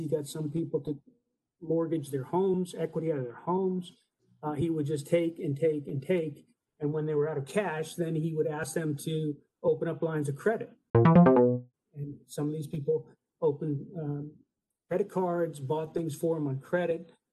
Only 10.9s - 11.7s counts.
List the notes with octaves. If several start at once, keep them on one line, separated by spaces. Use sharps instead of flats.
A#2
E3
F3
C3
B2